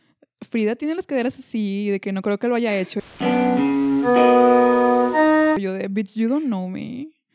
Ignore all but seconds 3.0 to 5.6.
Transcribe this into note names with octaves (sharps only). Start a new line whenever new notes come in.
F#2 B3 D4
C#3
B3
F#4 A#4 D#5
D#4 A#5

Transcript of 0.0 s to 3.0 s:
Frida tiene las caderas así, de que no creo que lo haya hecho.